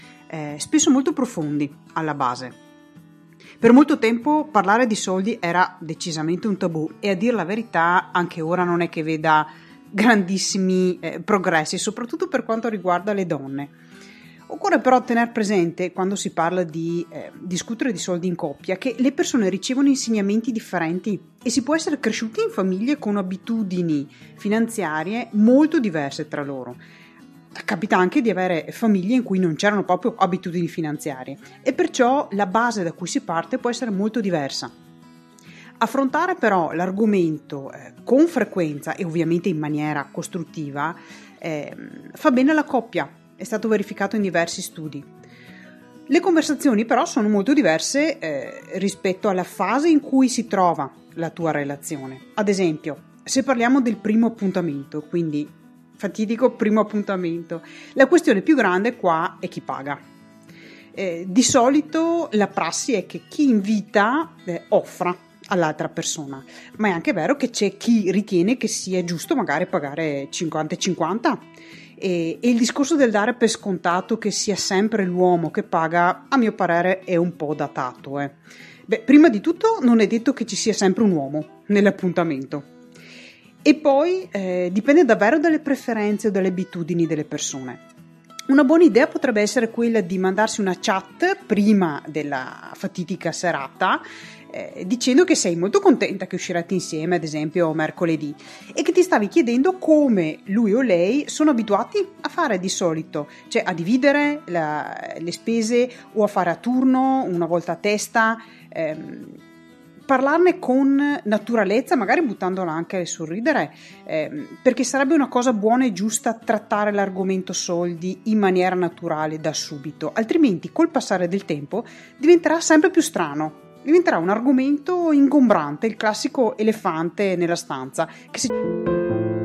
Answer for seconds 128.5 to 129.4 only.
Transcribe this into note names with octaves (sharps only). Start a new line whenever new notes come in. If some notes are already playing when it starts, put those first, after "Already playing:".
Already playing: A3 B4
F3
F3 C5
A2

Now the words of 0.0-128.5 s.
eh, spesso molto profondi alla base. Per molto tempo parlare di soldi era decisamente un tabù e a dire la verità anche ora non è che veda grandissimi eh, progressi, soprattutto per quanto riguarda le donne. Occorre però tenere presente, quando si parla di eh, discutere di soldi in coppia, che le persone ricevono insegnamenti differenti e si può essere cresciuti in famiglie con abitudini finanziarie molto diverse tra loro. Capita anche di avere famiglie in cui non c'erano proprio abitudini finanziarie e perciò la base da cui si parte può essere molto diversa. Affrontare però l'argomento eh, con frequenza e ovviamente in maniera costruttiva eh, fa bene alla coppia è stato verificato in diversi studi. Le conversazioni però sono molto diverse eh, rispetto alla fase in cui si trova la tua relazione. Ad esempio, se parliamo del primo appuntamento, quindi fatidico primo appuntamento, la questione più grande qua è chi paga. Eh, di solito la prassi è che chi invita eh, offra all'altra persona, ma è anche vero che c'è chi ritiene che sia giusto magari pagare 50 e 50 e, il discorso del dare per scontato che sia sempre l'uomo che paga, a mio parere, è un po' datato. Eh. Beh, prima di tutto non è detto che ci sia sempre un uomo nell'appuntamento. E poi eh, dipende davvero dalle preferenze o dalle abitudini delle persone. Una buona idea potrebbe essere quella di mandarsi una chat prima della fatidica serata eh, dicendo che sei molto contenta che uscirete insieme, ad esempio mercoledì, e che ti stavi chiedendo come lui o lei sono abituati a fare di solito, cioè a dividere la, le spese o a fare a turno, una volta a testa. Ehm, parlarne con naturalezza, magari buttandola anche a sorridere, eh, perché sarebbe una cosa buona e giusta trattare l'argomento soldi in maniera naturale da subito, altrimenti col passare del tempo diventerà sempre più strano diventerà un argomento ingombrante, il classico elefante nella stanza che si